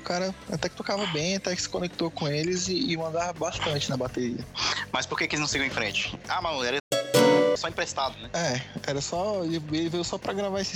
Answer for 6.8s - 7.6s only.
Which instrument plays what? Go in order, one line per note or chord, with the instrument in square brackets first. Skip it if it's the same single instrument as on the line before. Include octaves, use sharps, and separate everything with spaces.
[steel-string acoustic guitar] C#5 E5
D3 F#3 A#3 C#4 B4 D5